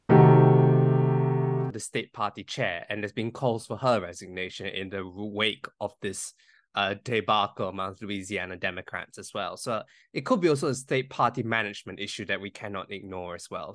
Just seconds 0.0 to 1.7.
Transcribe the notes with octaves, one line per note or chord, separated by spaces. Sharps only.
C3 D#3 A3 F#4 G4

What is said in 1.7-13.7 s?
the state party chair, and there's been calls for her resignation in the wake of this uh, debacle amongst Louisiana Democrats as well. So it could be also a state party management issue that we cannot ignore as well.